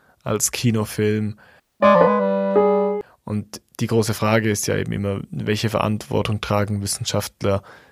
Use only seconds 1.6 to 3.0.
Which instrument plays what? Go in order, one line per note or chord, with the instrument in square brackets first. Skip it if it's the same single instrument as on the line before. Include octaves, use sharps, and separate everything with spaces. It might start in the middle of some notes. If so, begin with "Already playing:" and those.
[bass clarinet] G#3 [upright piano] D5
[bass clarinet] F3
[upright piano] B4
[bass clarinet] G#3
G3
[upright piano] G#4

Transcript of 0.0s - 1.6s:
als Kinofilm.